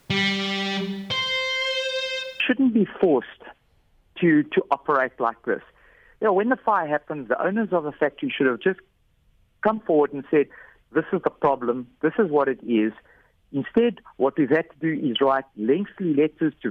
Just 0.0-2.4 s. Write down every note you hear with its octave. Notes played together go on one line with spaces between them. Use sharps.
G3
C5